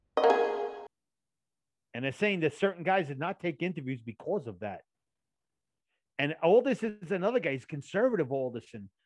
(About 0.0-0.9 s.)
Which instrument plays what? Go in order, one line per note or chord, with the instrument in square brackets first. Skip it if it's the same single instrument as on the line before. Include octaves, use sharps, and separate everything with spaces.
[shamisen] D#5
A#3
G#4